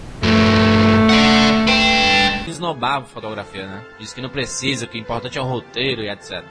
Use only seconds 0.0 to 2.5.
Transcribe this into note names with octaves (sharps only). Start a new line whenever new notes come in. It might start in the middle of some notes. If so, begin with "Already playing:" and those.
G2 F3 A3
D5 F#5
B4 G5